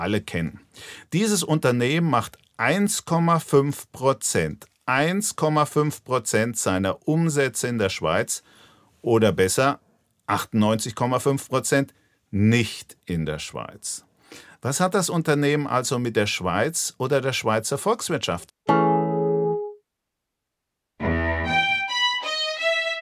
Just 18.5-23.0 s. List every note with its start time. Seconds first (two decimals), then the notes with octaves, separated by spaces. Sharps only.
18.69 E3 A3 C#4 G#4
21.01 E2
21.48 G5
21.90 B5
22.24 D#5
22.58 E5